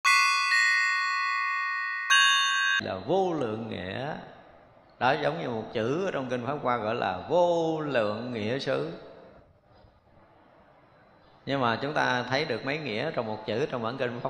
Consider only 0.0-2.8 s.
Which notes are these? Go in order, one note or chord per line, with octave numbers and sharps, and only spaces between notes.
C#6 D6 F#6 B6 C7 D#7
A#6
C#6 G6 G#6 F7 F#7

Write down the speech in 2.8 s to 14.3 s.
Là vô lượng nghĩa. Đó giống như một chữ ở trong kinh pháp hoa gọi là vô lượng nghĩa xứ. Nhưng mà chúng ta thấy được mấy nghĩa trong một chữ trong bản kinh pháp